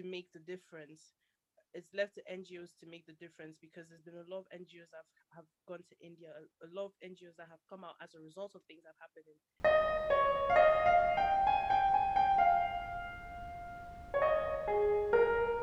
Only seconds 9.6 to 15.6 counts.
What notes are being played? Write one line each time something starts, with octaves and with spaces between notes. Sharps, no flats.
D#5
C#5
F5
D#5
F5
G5
G#5
G5
G#5
G5
F5
C#5
D#5
G#4
A#4